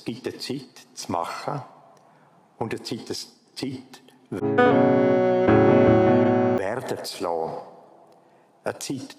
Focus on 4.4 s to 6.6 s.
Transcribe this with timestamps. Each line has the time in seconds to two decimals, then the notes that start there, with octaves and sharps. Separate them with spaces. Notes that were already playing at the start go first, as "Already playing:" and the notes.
Already playing: A2 C#3
4.58 B3
4.66 C#3
4.71 B2 F#3
5.47 A2 C#3 F#3
5.68 B2
5.87 A2
6.06 B2
6.25 F#3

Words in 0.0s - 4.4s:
gibt eine Zeit zu machen und eine Zeit, eine